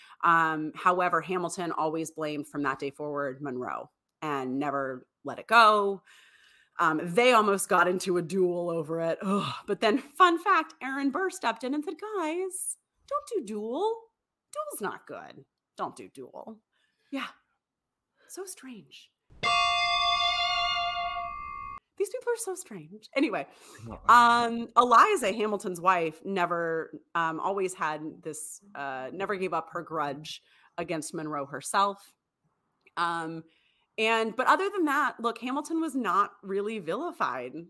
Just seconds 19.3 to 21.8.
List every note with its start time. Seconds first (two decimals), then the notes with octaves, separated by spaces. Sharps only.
19.44 F5 C#6 D6 C7